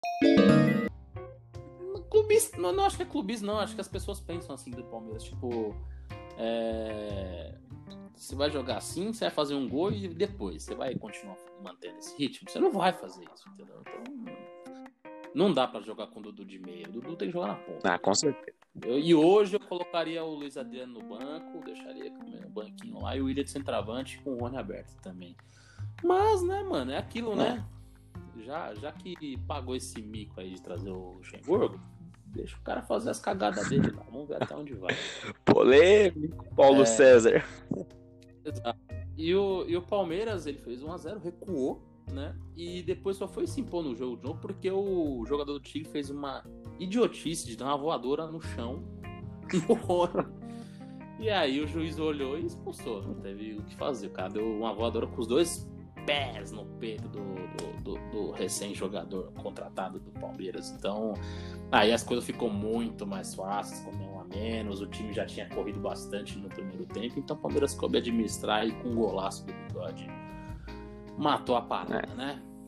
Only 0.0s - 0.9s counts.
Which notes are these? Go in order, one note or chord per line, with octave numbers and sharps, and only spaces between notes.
F5 D#7
C#4 E4 A4 D5 D#5
G3 G#3 A#4 B4 C#5
D3 A#3 D#4 D#5 D#6
B6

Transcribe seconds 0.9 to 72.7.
Clubista, não, não acho que é clubista, não. Acho que as pessoas pensam assim do Palmeiras. Tipo, é, você vai jogar assim, você vai fazer um gol e depois você vai continuar mantendo esse ritmo. Você não vai fazer isso, entendeu? Então, não dá pra jogar com o Dudu de meio. O Dudu tem que jogar na ponta. Ah, com certeza. Eu- e hoje eu colocaria o Luiz Adriano no banco, deixaria o banquinho lá e o William de centroavante com o Rony aberto também. Mas, né, mano, é aquilo, né? Já, já que pagou esse mico aí de trazer o Luxemburgo, deixa o cara fazer as cagadas dele lá. Vamos ver até onde vai. Polêmico, Paulo É. César. Exato. E o, e o Palmeiras, ele fez 1x0, recuou, né? E depois só foi se impor no jogo de novo porque o jogador do Tigre fez uma idiotice de dar uma voadora no chão. No. E aí o juiz olhou e expulsou. Não teve o que fazer. O cara deu uma voadora com os dois pés no peito do, do, do- do recém-jogador contratado do Palmeiras. Então, aí as coisas ficou muito mais fáceis, com um a menos. O time já tinha corrido bastante no primeiro tempo. Então o Palmeiras coube administrar e com um golaço do bigode matou a parada, né?